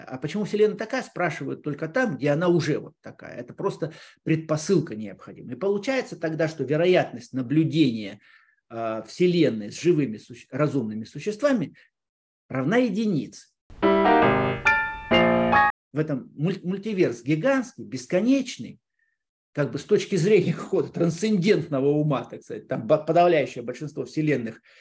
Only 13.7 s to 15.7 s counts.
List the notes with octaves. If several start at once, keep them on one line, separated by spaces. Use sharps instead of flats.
G3 E4
A#3 D#4 F#4 G4
G#1 C3
A5 F6 A6 D7
A#1 F3 C7 F7
G#5 C#6 D#6 G#6 A#6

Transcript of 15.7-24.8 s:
В этом мультиверс гигантский, бесконечный, как бы с точки зрения хода трансцендентного ума, так сказать, там подавляющее большинство вселенных